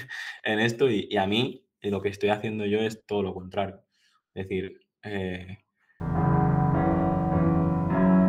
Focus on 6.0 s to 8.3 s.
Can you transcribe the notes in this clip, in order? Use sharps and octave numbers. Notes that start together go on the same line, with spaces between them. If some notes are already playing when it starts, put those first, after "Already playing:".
Already playing: F#1 E2 C#3
F#1 E2 C#3
F#1 E2 E3 C#4
F#1 E2 E3 C#4
F#2 F#3 C#4 E4